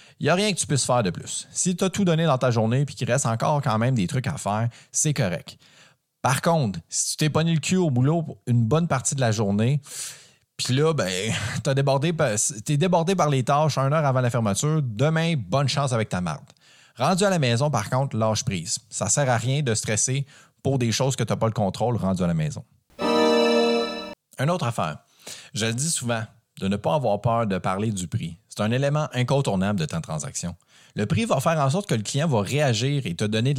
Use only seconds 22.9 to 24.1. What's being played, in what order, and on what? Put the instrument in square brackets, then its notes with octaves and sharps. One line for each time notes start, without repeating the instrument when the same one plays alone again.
[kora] G3 D4 D#4 [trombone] A#3 [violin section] D5 E6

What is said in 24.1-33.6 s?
Une autre affaire. Je le dis souvent, de ne pas avoir peur de parler du prix. C'est un élément incontournable de ta transaction. Le prix va faire en sorte que le client va réagir et te donner de